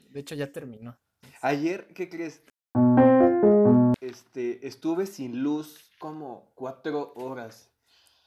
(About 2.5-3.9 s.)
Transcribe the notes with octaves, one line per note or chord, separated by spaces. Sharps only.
B2
C4
F4
G#3
B2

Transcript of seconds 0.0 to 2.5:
De hecho, ya terminó. Ayer, ¿qué crees?